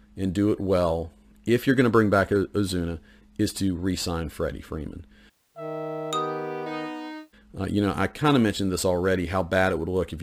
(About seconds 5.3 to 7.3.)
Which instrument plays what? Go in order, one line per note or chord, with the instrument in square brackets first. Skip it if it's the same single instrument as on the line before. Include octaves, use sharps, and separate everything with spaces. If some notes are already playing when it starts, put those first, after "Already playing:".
[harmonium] D#3 [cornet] E5
[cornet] B3 [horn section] G4 [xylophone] D#6
[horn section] D#4